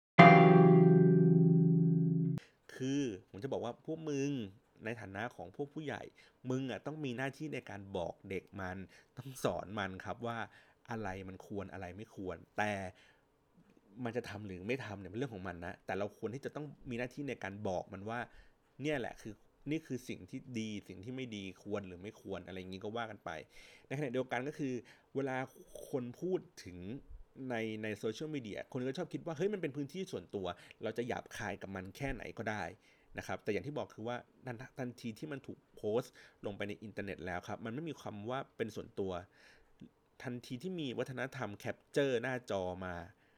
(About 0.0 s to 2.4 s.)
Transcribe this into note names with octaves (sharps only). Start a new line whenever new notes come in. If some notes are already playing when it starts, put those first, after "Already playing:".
C#3 E3 F#3 G4 F5